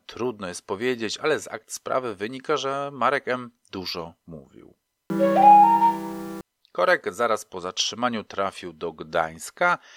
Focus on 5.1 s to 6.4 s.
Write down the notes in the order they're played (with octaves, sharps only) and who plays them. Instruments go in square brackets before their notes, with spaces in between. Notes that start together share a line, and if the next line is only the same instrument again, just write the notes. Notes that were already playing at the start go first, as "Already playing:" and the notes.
Already playing: [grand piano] E3 G3
[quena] C#5
G5
G#5
A#5
A#5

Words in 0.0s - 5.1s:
trudno jest powiedzieć, ale z akt sprawy wynika, że Marek M. dużo mówił.